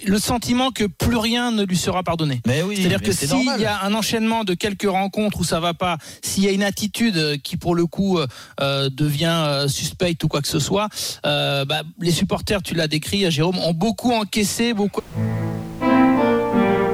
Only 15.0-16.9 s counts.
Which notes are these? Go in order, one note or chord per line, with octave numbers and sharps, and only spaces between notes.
A2 E3
A#2 F3 C4 E4
A#3 D4
A#2 F3 G3 A#3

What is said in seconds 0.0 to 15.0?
le sentiment que plus rien ne lui sera pardonné. Mais oui, C'est-à-dire mais que s'il y a un enchaînement de quelques rencontres où ça va pas, s'il y a une attitude euh, qui pour le coup euh, euh, devient suspecte ou quoi que ce soit, euh, bah, les supporters, tu l'as décrit, euh, Jérôme, ont beaucoup encaissé, beaucoup